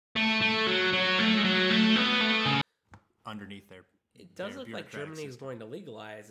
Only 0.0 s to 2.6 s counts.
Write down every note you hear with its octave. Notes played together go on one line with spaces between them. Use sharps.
A3
A3
F#3
F#3
A3
G#3
F#3
A3
B3
A3
C#3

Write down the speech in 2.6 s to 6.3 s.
underneath their. It does their look like bureaucratic Germany is going to legalize.